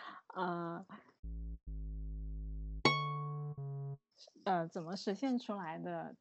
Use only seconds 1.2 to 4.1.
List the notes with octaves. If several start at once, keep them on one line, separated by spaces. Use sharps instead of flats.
A1
G#1
D3 C#6
C#3